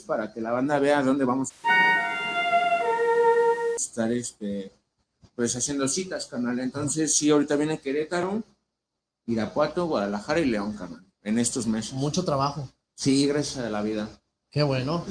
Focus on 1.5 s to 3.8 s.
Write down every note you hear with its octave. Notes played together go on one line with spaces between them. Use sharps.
F#5 A#5
F5
A#4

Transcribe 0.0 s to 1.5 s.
para que la banda vea dónde vamos